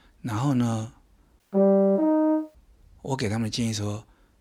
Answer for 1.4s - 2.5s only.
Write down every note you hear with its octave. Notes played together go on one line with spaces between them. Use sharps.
G3
D#4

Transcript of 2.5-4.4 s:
我给他们的建议说。”